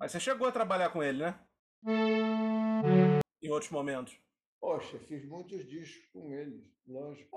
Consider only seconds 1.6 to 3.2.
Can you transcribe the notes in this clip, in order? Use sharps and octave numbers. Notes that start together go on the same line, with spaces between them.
A3 A4
D3 F#3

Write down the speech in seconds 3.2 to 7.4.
Em outros momentos. Poxa, fiz muitos discos com eles, lógico.